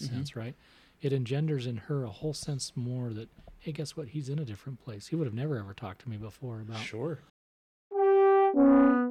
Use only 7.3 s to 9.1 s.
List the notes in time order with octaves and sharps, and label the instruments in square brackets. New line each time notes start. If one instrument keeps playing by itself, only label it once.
[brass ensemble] G4
[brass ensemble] B3 [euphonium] C#4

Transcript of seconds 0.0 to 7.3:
sense, right? It engenders in her a whole sense more that hey, guess what? He's in a different place. He would have never ever talked to me before about Sure.